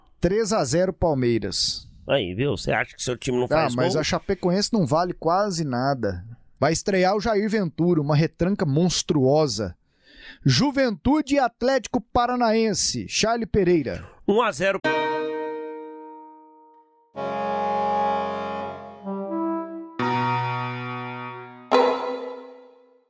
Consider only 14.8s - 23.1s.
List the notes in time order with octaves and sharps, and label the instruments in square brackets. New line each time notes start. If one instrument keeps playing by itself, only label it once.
[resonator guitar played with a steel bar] D#4 A#4
[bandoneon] F#2 C#3 G#3 C#4
[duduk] G3
E4
[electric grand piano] B2 A#5
[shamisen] C4 A#4 B4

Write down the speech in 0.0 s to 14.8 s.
3 a 0 Palmeiras. Aí, viu? Você acha que seu time não Ah, faz mas gol? a Chapecoense não vale quase nada. Vai estrear o Jair Ventura, uma retranca monstruosa. Juventude e Atlético Paranaense, Charlie Pereira. 1 a 0